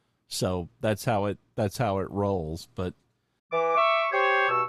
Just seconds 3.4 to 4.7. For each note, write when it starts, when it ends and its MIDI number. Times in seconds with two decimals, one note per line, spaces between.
3.52 3.74 52
3.52 3.74 86
3.76 4.07 76
3.76 4.07 85
3.76 4.07 86
4.12 4.49 67
4.12 4.49 72
4.12 4.49 73
4.49 4.62 43
4.49 4.62 47
4.49 4.62 85
4.49 4.62 88